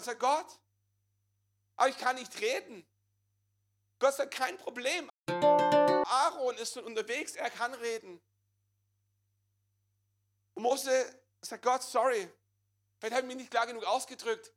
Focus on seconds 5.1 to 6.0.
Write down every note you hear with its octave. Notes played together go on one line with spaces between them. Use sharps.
F3
D4
C5
D4
F#4